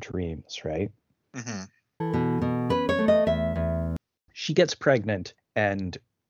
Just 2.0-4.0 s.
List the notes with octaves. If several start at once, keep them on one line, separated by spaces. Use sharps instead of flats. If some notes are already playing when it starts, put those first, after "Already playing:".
Already playing: E3 A4
B2
B2
C#4 B4
C#5
A3
D#5
E2 E5
E2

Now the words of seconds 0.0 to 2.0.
dreams right? Hmm